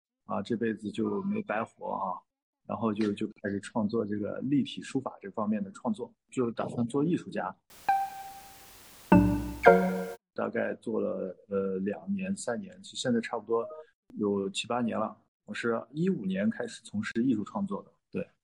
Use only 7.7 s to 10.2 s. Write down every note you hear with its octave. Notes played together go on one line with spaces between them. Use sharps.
G5
B1 A2 D4 E7
F#3 A#4 F5 G6 C7 C#7